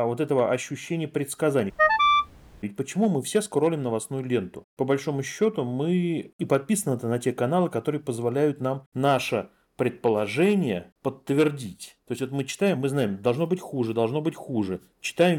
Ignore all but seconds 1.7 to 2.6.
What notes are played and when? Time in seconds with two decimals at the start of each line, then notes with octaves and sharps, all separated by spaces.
1.79 D#5
1.89 A5
1.99 D6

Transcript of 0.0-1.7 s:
вот этого ощущения предсказаний.